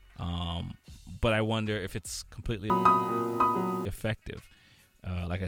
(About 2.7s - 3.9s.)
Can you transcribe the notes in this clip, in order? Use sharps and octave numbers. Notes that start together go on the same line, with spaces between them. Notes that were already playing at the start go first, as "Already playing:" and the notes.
Already playing: A#2 F#3 B5 D#6
B5 D#6
A#2
B5 D#6
F#3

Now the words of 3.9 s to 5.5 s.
effective uh, like I